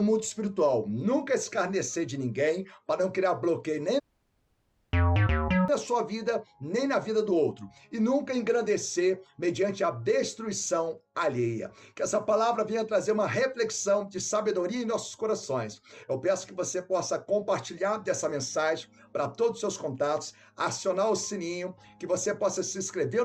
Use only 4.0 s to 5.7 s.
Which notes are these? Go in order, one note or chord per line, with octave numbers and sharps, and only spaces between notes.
F2
G#2
D#2
F#3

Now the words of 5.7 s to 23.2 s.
na sua vida, nem na vida do outro. E nunca engrandecer mediante a destruição alheia. Que essa palavra venha trazer uma reflexão de sabedoria em nossos corações. Eu peço que você possa compartilhar dessa mensagem para todos os seus contatos, acionar o sininho, que você possa se inscrever